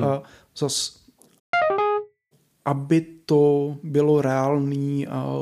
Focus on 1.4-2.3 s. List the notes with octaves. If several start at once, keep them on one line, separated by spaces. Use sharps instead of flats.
F5
D#5
G4
G#4